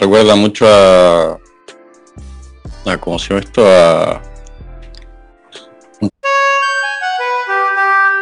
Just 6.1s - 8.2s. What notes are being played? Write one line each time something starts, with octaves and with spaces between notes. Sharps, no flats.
C#5
G6
G#5
F#5
B4
G4
G4